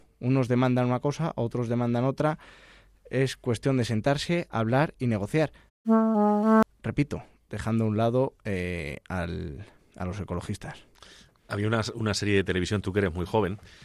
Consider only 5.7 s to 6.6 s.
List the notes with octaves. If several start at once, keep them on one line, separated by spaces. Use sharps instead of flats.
A3
G#3
A3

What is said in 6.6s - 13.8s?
Repito, dejando a un lado eh, al, a los ecologistas. Había una, una, serie de televisión, tú que eres muy joven,